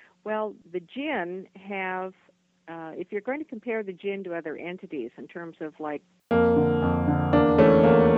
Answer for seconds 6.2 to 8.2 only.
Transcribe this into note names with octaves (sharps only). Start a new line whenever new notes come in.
F2 A#3
D3
F2
D3
E2 A#3 D4
E3 A3 C#4
E2 A#3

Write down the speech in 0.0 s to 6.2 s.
Well, the jinn have, uh, if you're going to compare the jinn to other entities in terms of like